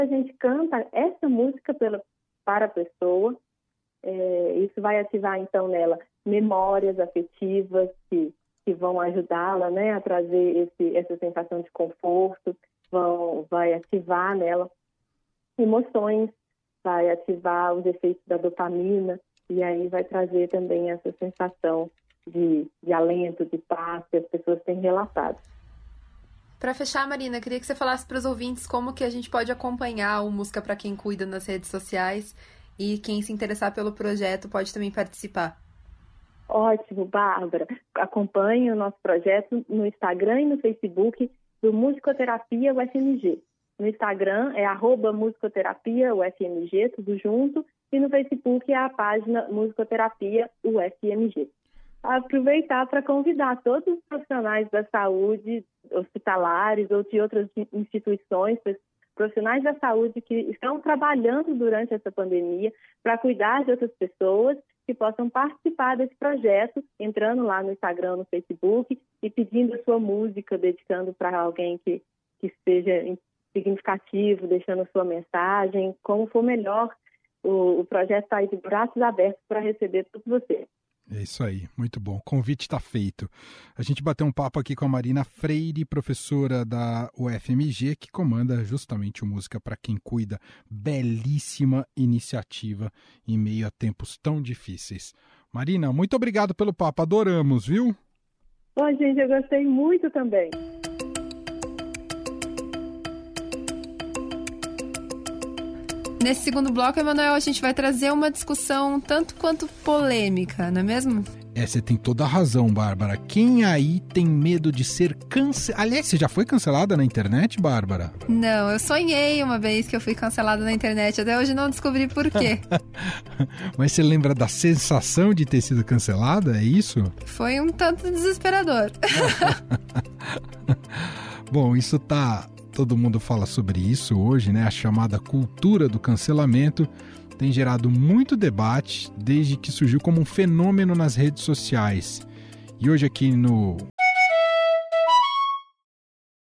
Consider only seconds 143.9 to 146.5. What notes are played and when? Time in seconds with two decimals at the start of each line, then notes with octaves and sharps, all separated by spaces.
143.99 F#5
144.15 F#5
144.30 E5
144.92 E5
145.07 B5
145.22 C#6